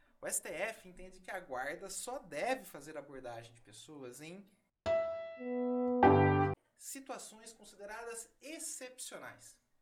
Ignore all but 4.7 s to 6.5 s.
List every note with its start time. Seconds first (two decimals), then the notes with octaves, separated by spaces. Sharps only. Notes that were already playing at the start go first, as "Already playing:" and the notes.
4.86 E5
5.39 B3
6.03 G2 D3 G4